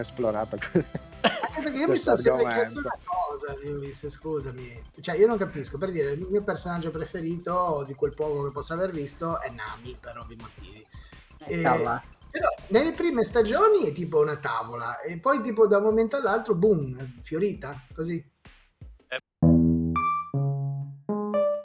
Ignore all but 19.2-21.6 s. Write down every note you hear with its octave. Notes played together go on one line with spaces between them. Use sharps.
E2
D6
C#3
G#3
D5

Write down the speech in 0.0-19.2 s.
ha esplorato perché io mi sono sempre chiesto una cosa Ulisse, scusami cioè io non capisco per dire il mio personaggio preferito di quel poco che posso aver visto è Nami per ovvi motivi e, però nelle prime stagioni è tipo una tavola e poi tipo da un momento all'altro boom fiorita così è eh,